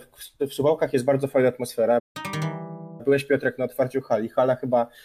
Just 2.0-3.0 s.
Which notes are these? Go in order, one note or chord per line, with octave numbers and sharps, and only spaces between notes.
D#4
G3
D#3
E3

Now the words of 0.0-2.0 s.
W, w Suwałkach jest bardzo fajna atmosfera.